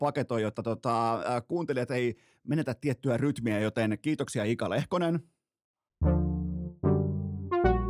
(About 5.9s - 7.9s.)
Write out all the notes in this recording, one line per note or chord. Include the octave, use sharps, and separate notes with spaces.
D#2 D3 F3
F#2 D3 G3
F4
A#1 A#2 G3 F#4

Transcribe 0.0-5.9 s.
paketoin, jotta tota, äh, kuuntelijat ei menetä tiettyä rytmiä, joten kiitoksia Ika Lehkonen.